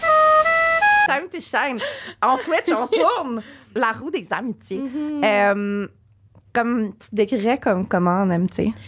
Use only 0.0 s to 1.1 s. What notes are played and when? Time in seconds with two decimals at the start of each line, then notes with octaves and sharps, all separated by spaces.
0.03 E5
0.08 D#5
0.45 E5
0.82 G#5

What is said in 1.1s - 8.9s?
time to shine. On switch, on tourne la roue des amitiés. Mhm. Euh, comme tu te décrirais comme comment en amitié?